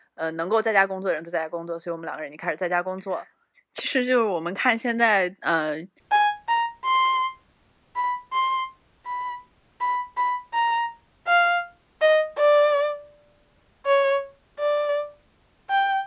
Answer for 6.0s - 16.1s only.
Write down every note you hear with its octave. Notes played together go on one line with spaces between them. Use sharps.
G#5
A#5
C6
B5
C6
B5
B5
B5
A#5
F5
D#5
D5
C#5
D5
G5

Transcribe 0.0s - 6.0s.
呃能够在家工作的人都在家工作，所以我们两个人已经开始在家工作。其实就是我们看现在呃